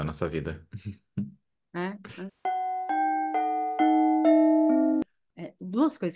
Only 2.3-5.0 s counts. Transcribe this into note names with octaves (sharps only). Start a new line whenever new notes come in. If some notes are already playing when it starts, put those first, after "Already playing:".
F#4 F#5
D#4 G5
A4 F#5
D#4 F#5
D#4 E5
C4